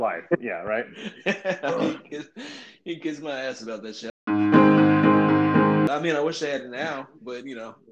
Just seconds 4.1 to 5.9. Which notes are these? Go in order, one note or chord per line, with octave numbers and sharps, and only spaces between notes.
G#2
D#3 G#3 C4
G#2
D#3 G#3 C4
G#2
D#3 G#3 C4